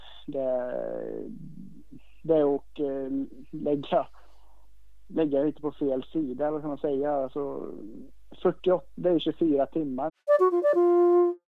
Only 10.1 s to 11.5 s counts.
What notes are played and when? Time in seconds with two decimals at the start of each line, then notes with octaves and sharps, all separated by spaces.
10.28 D5
10.40 F#4
10.51 F4
10.63 D5
10.75 F4